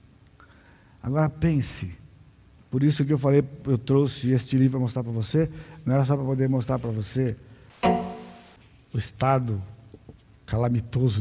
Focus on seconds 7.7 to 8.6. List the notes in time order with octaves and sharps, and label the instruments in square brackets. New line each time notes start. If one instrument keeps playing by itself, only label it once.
[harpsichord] D3 F#3 A#3 B4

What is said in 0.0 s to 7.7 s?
Agora pense, por isso que eu falei, eu trouxe este livro para mostrar para você, não era só para poder mostrar para você